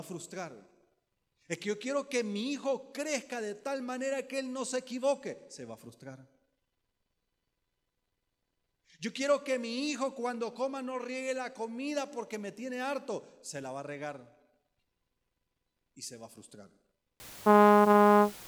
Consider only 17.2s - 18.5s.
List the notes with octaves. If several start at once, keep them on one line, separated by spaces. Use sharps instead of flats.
G#3
G#3